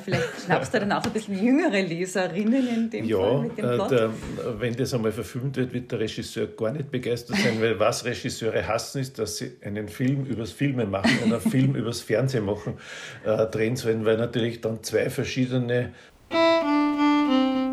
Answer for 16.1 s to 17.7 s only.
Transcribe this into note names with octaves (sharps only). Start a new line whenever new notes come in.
E4
D4
D4
C4